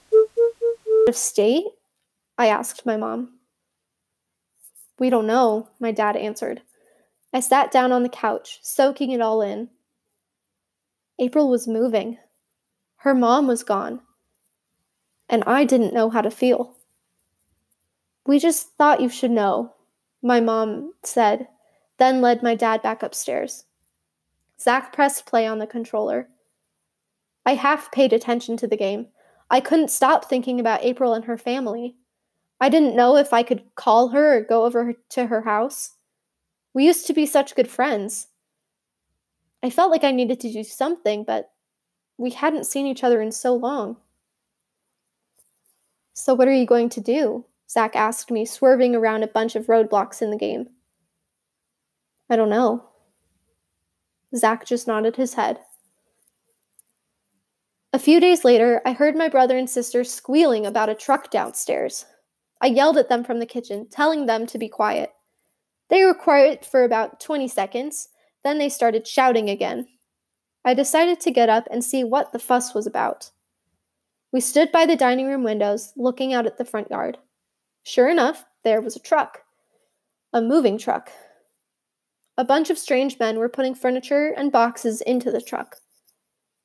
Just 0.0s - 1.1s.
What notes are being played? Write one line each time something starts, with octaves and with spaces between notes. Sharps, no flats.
A4
A#4
A#4
A4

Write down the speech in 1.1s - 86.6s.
of state? I asked my mom. We don't know, my dad answered. I sat down on the couch, soaking it all in. April was moving. Her mom was gone. And I didn't know how to feel. We just thought you should know, my mom said, then led my dad back upstairs. Zach pressed play on the controller. I half paid attention to the game. I couldn't stop thinking about April and her family. I didn't know if I could call her or go over to her house. We used to be such good friends. I felt like I needed to do something, but we hadn't seen each other in so long. So, what are you going to do? Zach asked me, swerving around a bunch of roadblocks in the game. I don't know. Zach just nodded his head. A few days later, I heard my brother and sister squealing about a truck downstairs. I yelled at them from the kitchen, telling them to be quiet. They were quiet for about 20 seconds, then they started shouting again. I decided to get up and see what the fuss was about. We stood by the dining room windows, looking out at the front yard. Sure enough, there was a truck. A moving truck. A bunch of strange men were putting furniture and boxes into the truck.